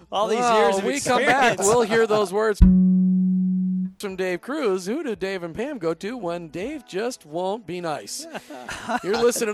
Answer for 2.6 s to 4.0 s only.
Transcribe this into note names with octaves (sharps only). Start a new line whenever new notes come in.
F#3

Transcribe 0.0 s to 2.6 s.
man. All these Well, years of when We come back. We'll hear those words